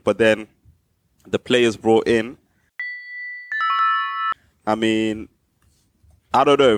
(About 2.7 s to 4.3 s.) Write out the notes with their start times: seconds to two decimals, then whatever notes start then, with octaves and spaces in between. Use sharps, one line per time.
2.79 B6
3.52 A6
3.61 E6
3.70 C#6
3.79 E6